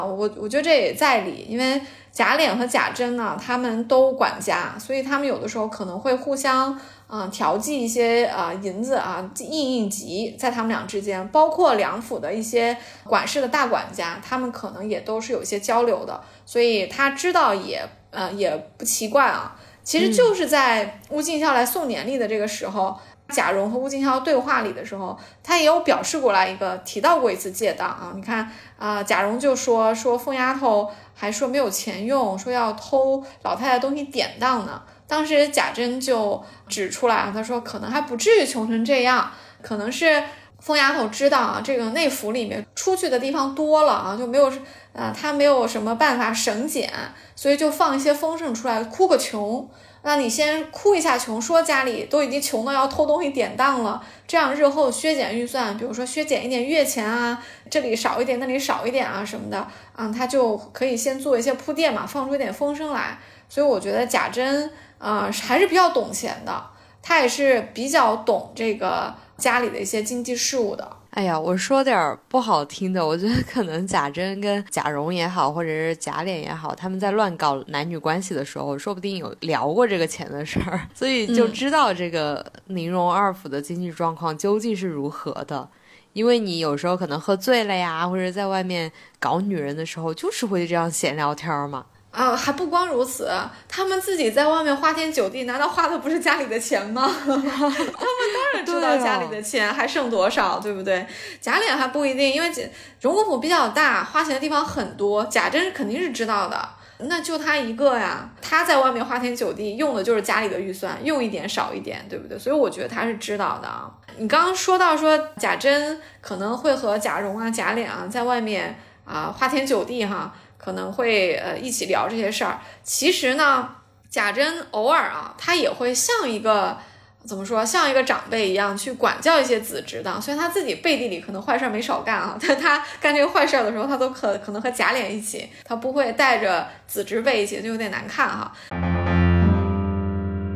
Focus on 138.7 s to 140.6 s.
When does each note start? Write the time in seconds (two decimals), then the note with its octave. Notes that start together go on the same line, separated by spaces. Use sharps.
138.71 F2
138.83 F2
138.95 F2
139.06 F2
139.42 G2